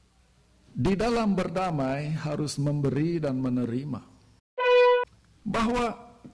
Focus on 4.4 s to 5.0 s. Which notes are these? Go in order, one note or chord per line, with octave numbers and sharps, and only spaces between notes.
B4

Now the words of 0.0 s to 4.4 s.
Di dalam berdamai harus memberi dan menerima.